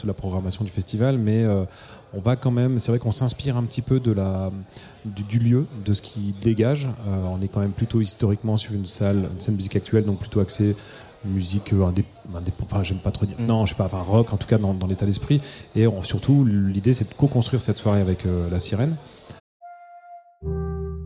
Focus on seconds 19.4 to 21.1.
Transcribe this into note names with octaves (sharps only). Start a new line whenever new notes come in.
F5
D#2 C3 E3 G4